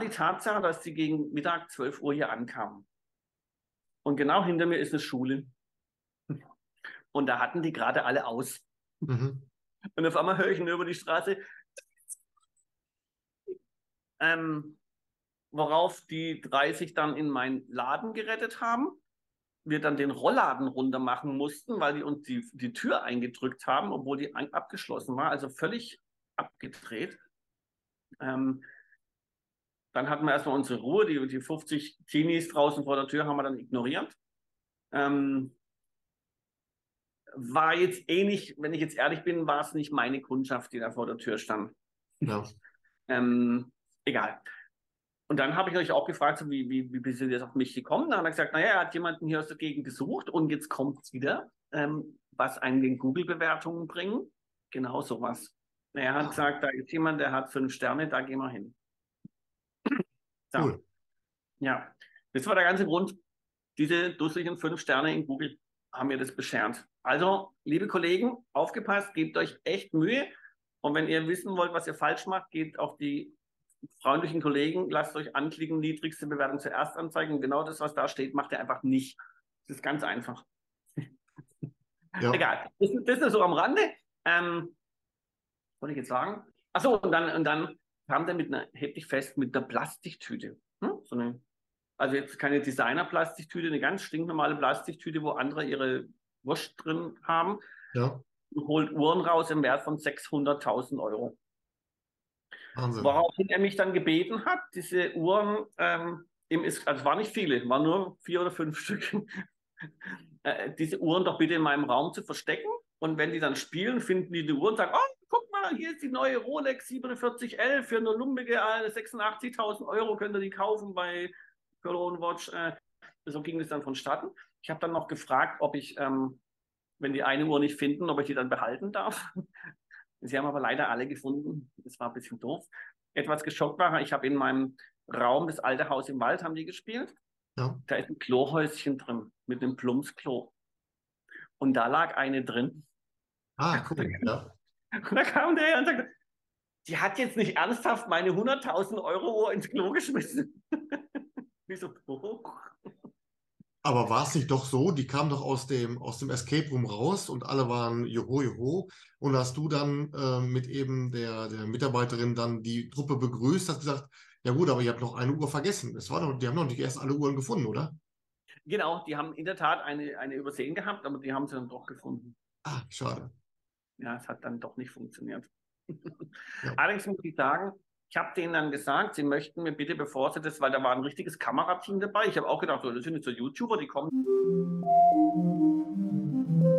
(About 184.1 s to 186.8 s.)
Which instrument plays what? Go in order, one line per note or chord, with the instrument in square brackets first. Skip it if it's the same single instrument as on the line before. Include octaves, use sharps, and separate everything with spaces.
[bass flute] C4
G4
F3
F5
D#4
F3
D#4
G3
D3
C4
E3
C5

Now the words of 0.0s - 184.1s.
die Tatsache, dass sie gegen Mittag 12 Uhr hier ankamen. Und genau hinter mir ist eine Schule. Und da hatten die gerade alle aus. Mhm. Und auf einmal höre ich nur über die Straße, ähm, worauf die 30 dann in meinen Laden gerettet haben. Wir dann den Rollladen runter machen mussten, weil die uns die, die Tür eingedrückt haben, obwohl die abgeschlossen war. Also völlig abgedreht. Ähm, dann hatten wir erstmal unsere Ruhe, die, die 50 Teenies draußen vor der Tür haben wir dann ignoriert. Ähm, war jetzt eh nicht, wenn ich jetzt ehrlich bin, war es nicht meine Kundschaft, die da vor der Tür stand. Ja. Ähm, egal. Und dann habe ich euch auch gefragt, so wie, wie, wie bist du jetzt auf mich gekommen? Dann hat er gesagt, naja, er hat jemanden hier aus der Gegend gesucht und jetzt kommt es wieder, ähm, was einen den Google-Bewertungen bringen. Genau sowas. Er hat gesagt, da ist jemand, der hat fünf Sterne, da gehen wir hin. So. Cool. Ja, das war der ganze Grund. Diese dusseligen fünf Sterne in Google haben mir das beschert. Also, liebe Kollegen, aufgepasst, gebt euch echt Mühe. Und wenn ihr wissen wollt, was ihr falsch macht, geht auf die freundlichen Kollegen, lasst euch anklicken, niedrigste Bewertung zuerst anzeigen. Genau das, was da steht, macht ihr einfach nicht. Das ist ganz einfach. Ja. Egal. Das, das ist so am Rande. Ähm, wollte ich jetzt sagen? Achso, und dann, und dann kam der mit einer, hätte ich fest, mit einer Plastiktüte. Hm? So eine, also jetzt keine Designer-Plastiktüte, eine ganz stinknormale Plastiktüte, wo andere ihre Wurst drin haben. Ja. Und holt Uhren raus im Wert von 600.000 Euro. Wahnsinn. Woraufhin er mich dann gebeten hat, diese Uhren, ähm, im, also es waren nicht viele, waren nur vier oder fünf Stück, äh, diese Uhren doch bitte in meinem Raum zu verstecken. Und wenn die dann spielen, finden die die Uhr und sagen, oh, mal, hier ist die neue Rolex 4711 für eine lumpige 86.000 Euro, könnt ihr die kaufen bei Cologne Watch. Äh, so ging es dann vonstatten. Ich habe dann noch gefragt, ob ich, ähm, wenn die eine Uhr nicht finden, ob ich die dann behalten darf. Sie haben aber leider alle gefunden. Das war ein bisschen doof. Etwas geschockt war, ich habe in meinem Raum, das alte Haus im Wald, haben die gespielt. Ja. Da ist ein Klohäuschen drin mit einem Plumpsklo. Und da lag eine drin. Ah, cool. Ja. Und da kam der und sagte, die hat jetzt nicht ernsthaft meine 100.000 Euro Uhr ins Klo geschmissen. ich so, oh. Aber war es nicht doch so, die kam doch aus dem, aus dem Escape Room raus und alle waren Joho, Joho. Und hast du dann äh, mit eben der, der Mitarbeiterin dann die Truppe begrüßt, hast gesagt, ja gut, aber ihr habt noch eine Uhr vergessen. Es war doch, die haben noch nicht erst alle Uhren gefunden, oder? Genau, die haben in der Tat eine, eine übersehen gehabt, aber die haben sie dann doch gefunden. Ah, schade. Ja, es hat dann doch nicht funktioniert. Ja. Allerdings muss ich sagen, ich habe denen dann gesagt, sie möchten mir bitte, bevor sie das, weil da war ein richtiges Kamerateam dabei. Ich habe auch gedacht, so, das sind jetzt so YouTuber, die kommen